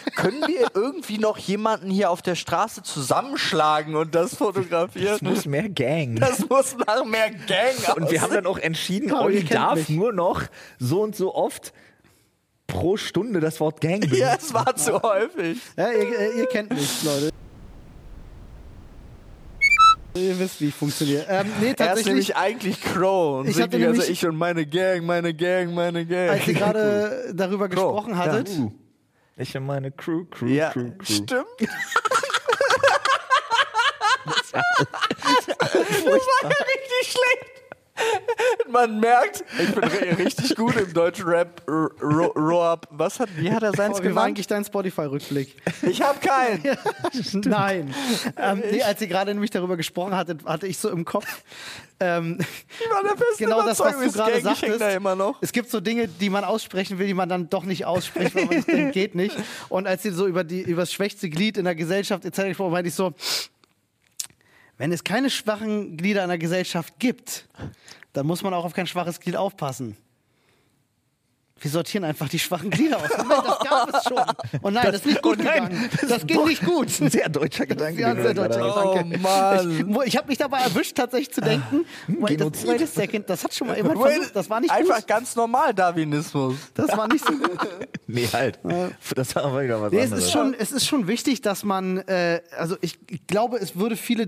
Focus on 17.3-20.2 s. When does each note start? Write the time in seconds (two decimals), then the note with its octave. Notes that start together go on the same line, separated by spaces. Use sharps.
19.62 C#7
19.70 D7
19.78 E6